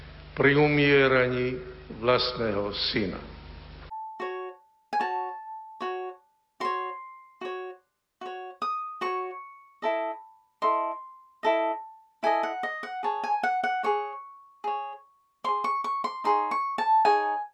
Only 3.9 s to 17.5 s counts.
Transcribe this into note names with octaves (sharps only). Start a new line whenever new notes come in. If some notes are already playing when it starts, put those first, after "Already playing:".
Already playing: A5
F#4 C#5
G#5
F#4 C#5 A5
F#4 C#5
F#4 C#5 C6
F#4 C#5
F#4 C#5
D#6
F#4 C#5 C#6
E4 A4 D#5
E4 A4 D#5 C6
E4 A4 D#5
E4 A4 D#5 G#5
F#5
D#5
F#5
G#4 C#5 A5
G#5
F#5
F#5
G#4 C#5 C#6
G#4 C#5
G#4 C#5 C6
C#6
C#6
C6
D#4 G#4 C#5 C6
C#6
A5
D#4 G#4 C#5 G#5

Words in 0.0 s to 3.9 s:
pri umieraní vlastného syna.